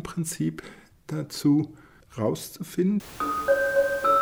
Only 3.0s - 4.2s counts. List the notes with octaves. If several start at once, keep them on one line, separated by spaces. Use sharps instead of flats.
A4 D#6
C#5
C#5
A4 E6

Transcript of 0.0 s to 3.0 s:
Prinzip dazu, rauszufinden,